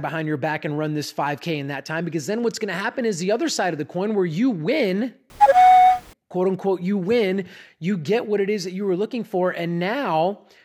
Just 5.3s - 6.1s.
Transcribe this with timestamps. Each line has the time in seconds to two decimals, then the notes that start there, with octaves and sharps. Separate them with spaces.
5.41 G#5
5.47 C#5
5.54 F#5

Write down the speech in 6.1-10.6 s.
quote unquote, you win, you get what it is that you were looking for. And now,